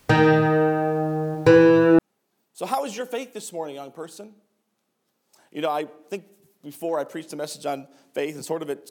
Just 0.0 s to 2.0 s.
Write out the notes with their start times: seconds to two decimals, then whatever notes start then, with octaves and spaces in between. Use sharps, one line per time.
0.09 D#3
1.47 E3